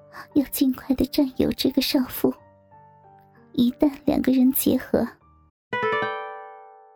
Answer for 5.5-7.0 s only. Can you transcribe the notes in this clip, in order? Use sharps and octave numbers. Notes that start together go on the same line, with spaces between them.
B4
A4
D5
G5